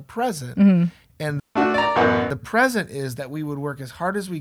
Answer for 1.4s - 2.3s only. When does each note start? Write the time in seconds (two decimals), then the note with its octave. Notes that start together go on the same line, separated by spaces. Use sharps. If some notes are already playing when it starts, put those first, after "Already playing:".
1.55 A3 D4 F#4
1.74 D5 A#5
1.96 A1 F#2 B3 F#5